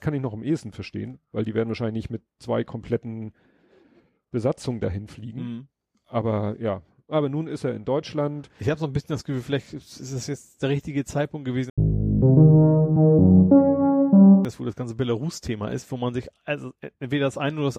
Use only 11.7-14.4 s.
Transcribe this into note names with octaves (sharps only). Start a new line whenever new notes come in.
G#1
C3
D#3
D#3
F#2
C#4
G3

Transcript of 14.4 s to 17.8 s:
dass wo das ganze Belarus-Thema ist, wo man sich also entweder das eine oder das